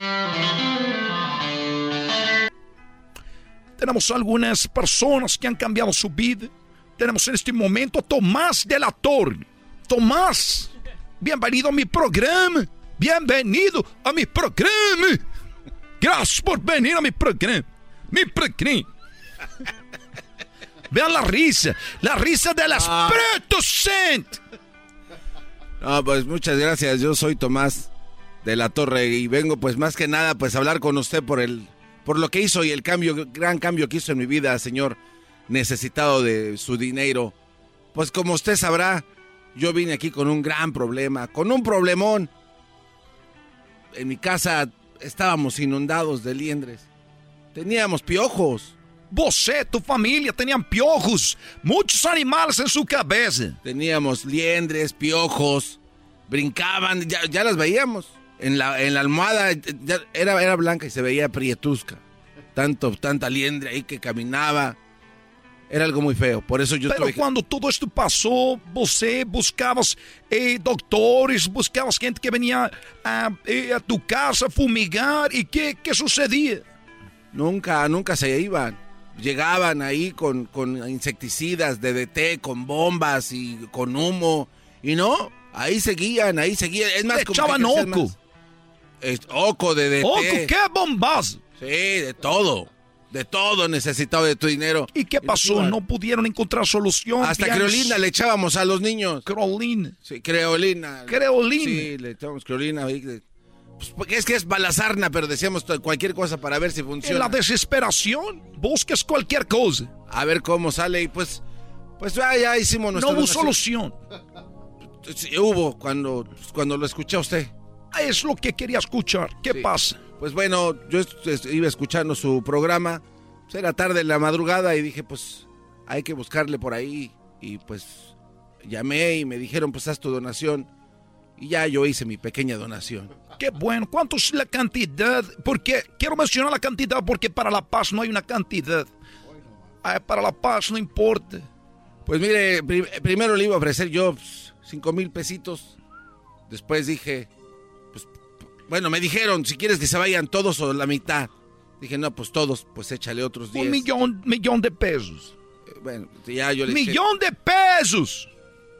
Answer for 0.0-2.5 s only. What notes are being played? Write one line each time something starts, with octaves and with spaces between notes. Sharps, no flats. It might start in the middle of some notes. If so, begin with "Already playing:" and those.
Already playing: G3
F3
E3
F3
C4
B3
A3
F3
D3
D3
D3
A3
A3